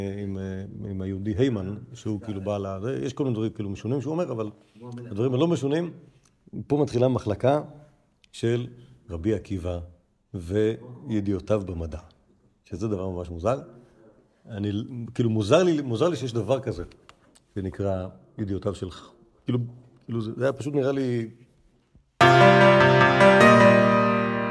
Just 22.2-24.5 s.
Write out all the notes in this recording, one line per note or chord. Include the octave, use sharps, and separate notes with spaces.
C3 F4
G3
G3
C3
C3
G3
A#2 D#5
G3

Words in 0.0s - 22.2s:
עם, עם היהודי היימן, שהוא כאילו בעל ה... יש כל מיני דברים כאילו משונים שהוא אומר, אבל הדברים הלא משונים, פה מתחילה מחלקה של רבי עקיבא וידיעותיו במדע, שזה דבר ממש מוזר. אני, כאילו, מוזר לי, מוזר לי שיש דבר כזה, שנקרא ידיעותיו של... כאילו, כאילו זה, זה היה פשוט נראה לי